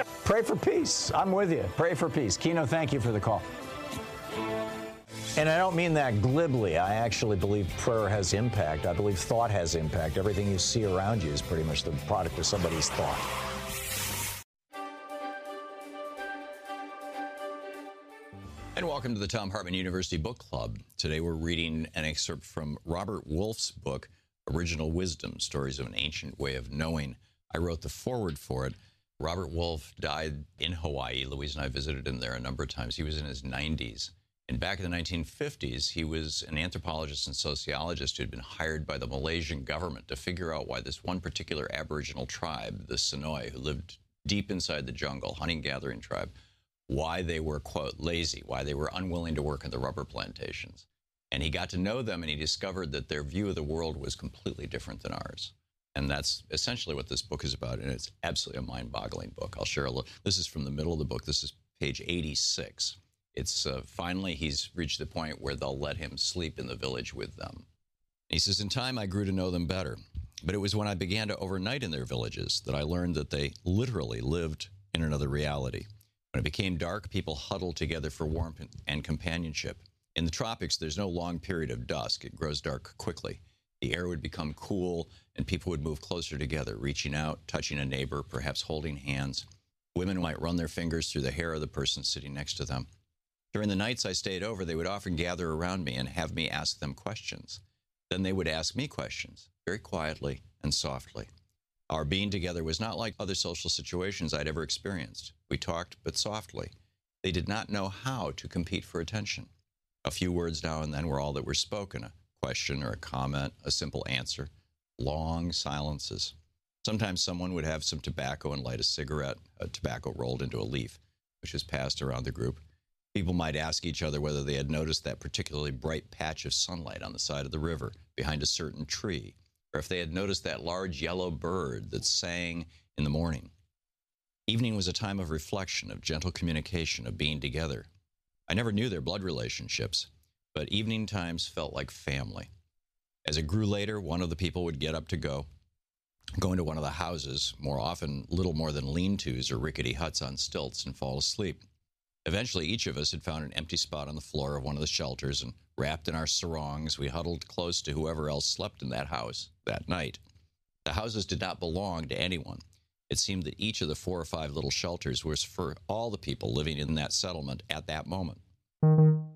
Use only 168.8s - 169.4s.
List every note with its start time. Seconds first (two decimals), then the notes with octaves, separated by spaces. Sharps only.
168.83 D#3
168.98 D#3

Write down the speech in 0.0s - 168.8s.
I, pray for peace. I'm with you. Pray for peace. Kino, thank you for the call. And I don't mean that glibly. I actually believe prayer has impact. I believe thought has impact. Everything you see around you is pretty much the product of somebody's thought. And welcome to the Thom Hartmann University Book Club. Today we're reading an excerpt from Robert Wolff's book, Original Wisdom Stories of an Ancient Way of Knowing. I wrote the foreword for it. Robert Wolfe died in Hawaii. Louise and I visited him there a number of times. He was in his 90s. And back in the 1950s, he was an anthropologist and sociologist who had been hired by the Malaysian government to figure out why this one particular Aboriginal tribe, the Sonoy, who lived deep inside the jungle, hunting gathering tribe, why they were, quote, lazy, why they were unwilling to work in the rubber plantations. And he got to know them and he discovered that their view of the world was completely different than ours. And that's essentially what this book is about. And it's absolutely a mind boggling book. I'll share a little. This is from the middle of the book. This is page 86. It's uh, finally he's reached the point where they'll let him sleep in the village with them. He says, In time, I grew to know them better. But it was when I began to overnight in their villages that I learned that they literally lived in another reality. When it became dark, people huddled together for warmth and companionship. In the tropics, there's no long period of dusk. It grows dark quickly. The air would become cool, and people would move closer together, reaching out, touching a neighbor, perhaps holding hands. Women might run their fingers through the hair of the person sitting next to them. During the nights I stayed over, they would often gather around me and have me ask them questions. Then they would ask me questions, very quietly and softly. Our being together was not like other social situations I'd ever experienced. We talked, but softly. They did not know how to compete for attention. A few words now and then were all that were spoken a question or a comment, a simple answer, long silences. Sometimes someone would have some tobacco and light a cigarette, a tobacco rolled into a leaf, which was passed around the group. People might ask each other whether they had noticed that particularly bright patch of sunlight on the side of the river behind a certain tree, or if they had noticed that large yellow bird that sang in the morning. Evening was a time of reflection, of gentle communication, of being together. I never knew their blood relationships, but evening times felt like family. As it grew later, one of the people would get up to go, go into one of the houses, more often little more than lean tos or rickety huts on stilts, and fall asleep. Eventually, each of us had found an empty spot on the floor of one of the shelters, and wrapped in our sarongs, we huddled close to whoever else slept in that house that night. The houses did not belong to anyone. It seemed that each of the four or five little shelters was for all the people living in that settlement at that moment.